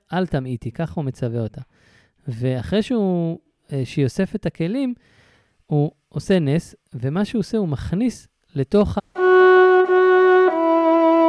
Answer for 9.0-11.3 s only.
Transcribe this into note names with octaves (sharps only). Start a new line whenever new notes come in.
F#4
F#4
E4